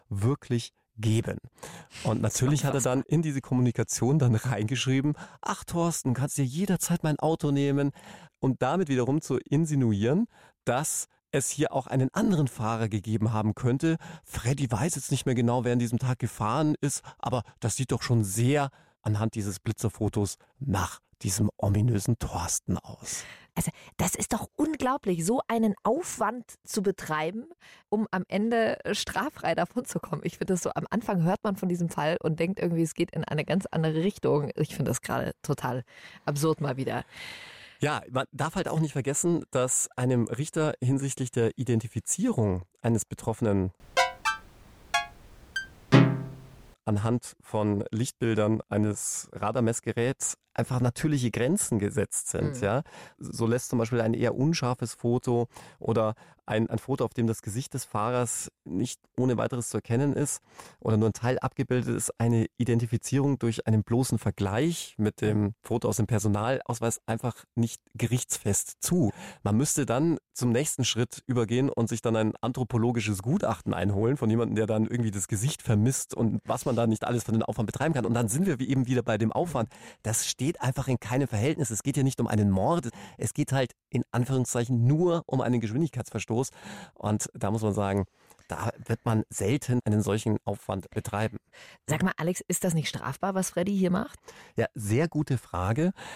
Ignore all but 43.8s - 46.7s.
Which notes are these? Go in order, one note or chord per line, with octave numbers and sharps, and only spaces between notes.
C5 F5 F#5 B5
A5 D6 E6 G6
F5 G#5 C#6 G#6
G6
C3 E3 F3 G#3 C#4